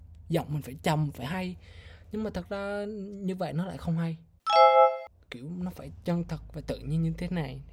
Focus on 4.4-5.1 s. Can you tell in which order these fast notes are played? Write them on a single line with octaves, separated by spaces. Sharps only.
E6 G#5 E5 C5